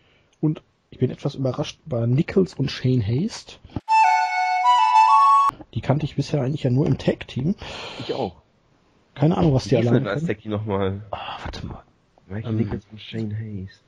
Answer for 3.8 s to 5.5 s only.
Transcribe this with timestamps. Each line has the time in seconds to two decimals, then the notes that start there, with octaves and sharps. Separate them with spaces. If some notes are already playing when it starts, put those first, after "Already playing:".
3.89 A5
4.04 F#5
4.64 B5
4.79 A5
4.94 A5
5.08 C#6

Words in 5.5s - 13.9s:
Die kannte ich bisher eigentlich ja nur im Tag-Team. Ich auch. Keine Ahnung, was die denn alleine als können. Tag nochmal? Ah, warte mal. Michael Ähm, Nichols und Shane Hayes.